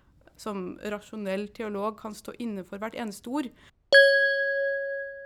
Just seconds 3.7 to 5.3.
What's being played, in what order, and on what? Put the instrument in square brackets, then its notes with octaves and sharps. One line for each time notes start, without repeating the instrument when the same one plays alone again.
[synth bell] C#5 G#6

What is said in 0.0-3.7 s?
som rasjonell teolog kan stå inne for hvert eneste ord.